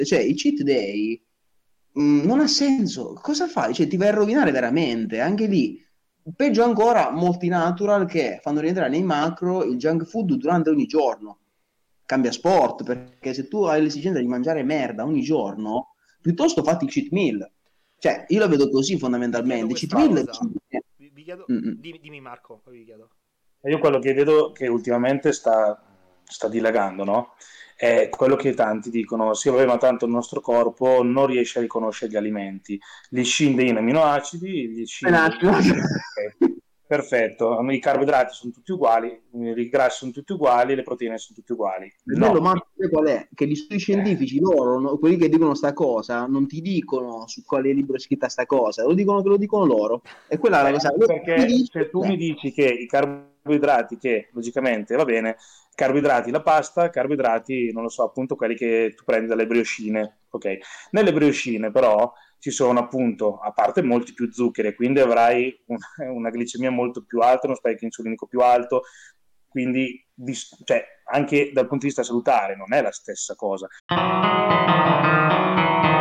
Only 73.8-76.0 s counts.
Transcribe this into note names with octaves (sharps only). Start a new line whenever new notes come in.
F3
E3 F#3
F#3 G#3
E3 F#3
D#3 F3
D3 E3
D#3 F3
E3 F#3
E3 F#3
D#3 F3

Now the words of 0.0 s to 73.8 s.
Cioè, il cheat day mm, non ha senso. Cosa fai? Cioè, ti vai a rovinare veramente. Anche lì, peggio ancora, molti natural che fanno rientrare nei macro il junk food durante ogni giorno. Cambia sport, perché se tu hai l'esigenza di mangiare merda ogni giorno, piuttosto fatti il cheat meal. Cioè, io la vedo così fondamentalmente. Meal... Vi, vi chiedo... dimmi, dimmi, Marco, poi vi chiedo. Io quello che vedo che ultimamente sta, sta dilagando, no? è quello che tanti dicono, sì vabbè ma tanto il nostro corpo non riesce a riconoscere gli alimenti, li scinde in aminoacidi, li scinde. Perfetto, i carboidrati sono tutti uguali, i grassi sono tutti uguali, le proteine sono tutte uguali. Il bello, ma qual è? Che gli studi scientifici, loro, no, quelli che dicono sta cosa, non ti dicono su quale libro è scritta sta cosa, lo dicono che lo dicono loro. E quella è la cosa. Perché se tu mi dici che i carboidrati, che logicamente va bene, carboidrati la pasta, carboidrati, non lo so, appunto quelli che tu prendi dalle brioscine, ok? Nelle brioscine però ci sono appunto, a parte molti più zuccheri, quindi avrai un, una glicemia molto più alta, uno spike insulinico più alto, quindi cioè, anche dal punto di vista salutare non è la stessa cosa.